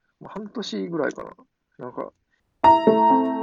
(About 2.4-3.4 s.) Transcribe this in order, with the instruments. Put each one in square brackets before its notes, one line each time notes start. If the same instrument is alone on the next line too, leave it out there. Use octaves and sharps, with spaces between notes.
[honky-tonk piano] E4 [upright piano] A#5
[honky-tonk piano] A3
C4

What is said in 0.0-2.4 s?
まあ半年ぐらいかな。なんか、